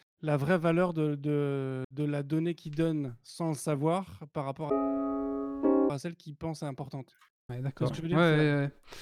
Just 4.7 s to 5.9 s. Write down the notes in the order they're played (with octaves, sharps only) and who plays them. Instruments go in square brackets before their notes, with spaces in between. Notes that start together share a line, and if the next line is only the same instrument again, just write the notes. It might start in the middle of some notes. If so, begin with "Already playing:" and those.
Already playing: [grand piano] C#4 [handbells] G#4 C5 E5
[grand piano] C#4 [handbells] D#4 G4 C5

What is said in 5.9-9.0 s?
à celle qu'ils pensent importante. Ouais, d'accord. ce que je veux Ouais, ouais, ouais.